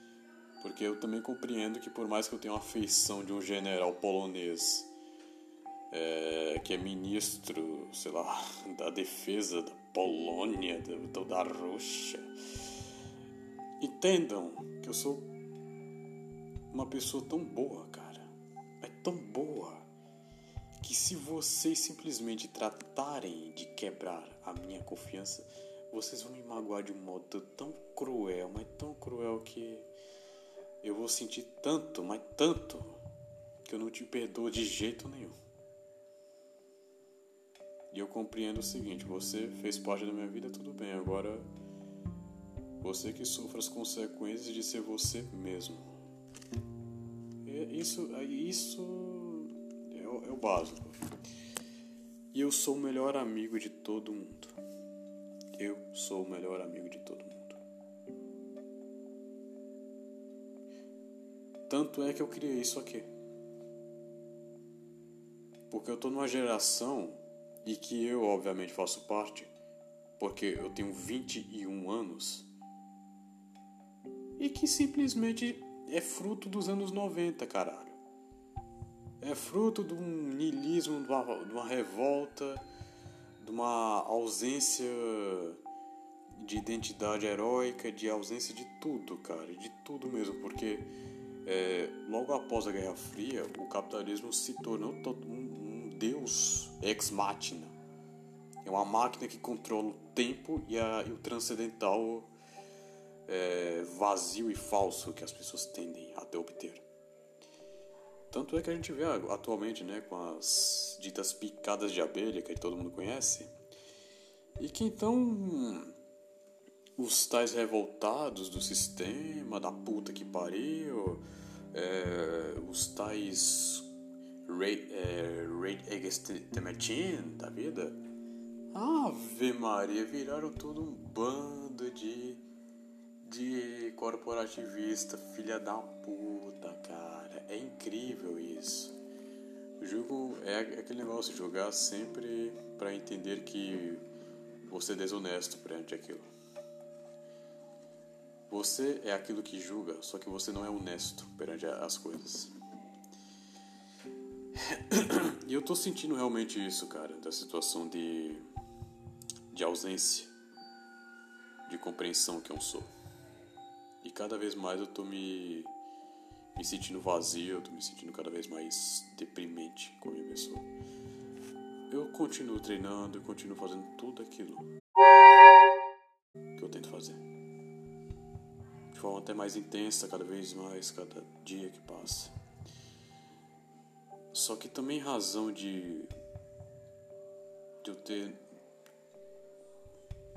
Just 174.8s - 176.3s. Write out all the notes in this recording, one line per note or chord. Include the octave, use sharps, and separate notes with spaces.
G4 C#5 G5 A#5